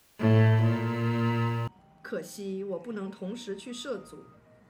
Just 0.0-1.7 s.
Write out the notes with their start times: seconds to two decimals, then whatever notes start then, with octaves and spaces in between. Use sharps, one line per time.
0.20 A2
0.63 A#2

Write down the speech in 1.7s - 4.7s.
可惜我不能同时去涉足。